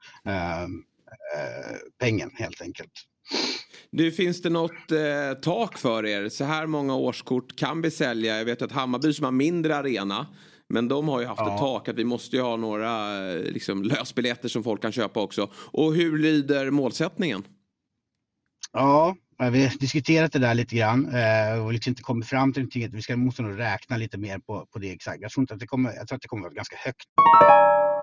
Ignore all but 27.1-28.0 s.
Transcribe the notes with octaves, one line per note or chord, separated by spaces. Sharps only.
C#6
A#5
E6
D5
G#5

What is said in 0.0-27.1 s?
eh, eh, pengen helt enkelt. Du, finns det något eh, tak för er? Så här många årskort kan vi sälja. Jag vet att Hammarby som har mindre arena. Men de har ju haft Ja. ett tak att vi måste ju ha några eh, liksom, lösbiljetter som folk kan köpa också. Och hur lyder målsättningen? Ja, vi har diskuterat det där lite grann eh, och liksom inte kommit fram till någonting. Vi ska, måste nog räkna lite mer på, på det exakt. Jag tror, inte att det kommer, jag tror att det kommer vara ett ganska högt